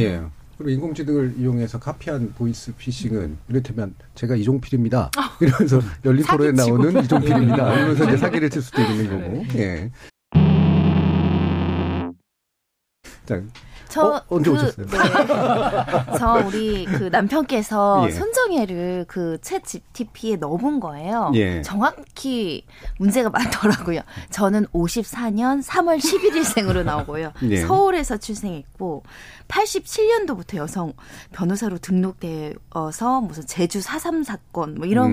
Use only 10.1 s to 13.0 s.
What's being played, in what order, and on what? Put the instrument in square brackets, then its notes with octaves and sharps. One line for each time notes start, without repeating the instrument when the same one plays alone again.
[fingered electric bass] F2 D#3 F#3 G3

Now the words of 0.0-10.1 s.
예. 그리고 인공지능을 이용해서 카피한 보이스 피싱은 이를테면 제가 이종필입니다. 이러면서 열린 토론에. 나오는 이종필입니다. 이러면서 이제 사기를 칠 수도 있는 거고. 예.